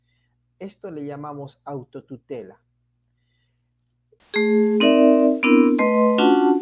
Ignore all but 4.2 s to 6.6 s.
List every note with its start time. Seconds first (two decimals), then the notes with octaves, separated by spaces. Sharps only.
4.34 A3 G#4
4.80 C4 D#4 A#4 D5 E5
5.43 B3 C4 D4 E4 A#4
5.79 A3 B4 D#5 C6
6.18 C#4 D4 F4 F#4 F#5 A5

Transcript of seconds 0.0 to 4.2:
Esto le llamamos autotutela.